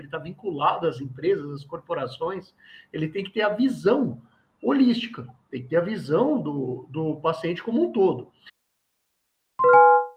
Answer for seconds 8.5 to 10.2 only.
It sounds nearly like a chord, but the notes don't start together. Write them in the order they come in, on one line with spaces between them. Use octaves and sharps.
C6 B4 F6 G#5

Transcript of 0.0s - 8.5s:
ele está vinculado às empresas, às corporações, ele tem que ter a visão holística, tem que ter a visão do, do paciente como um todo.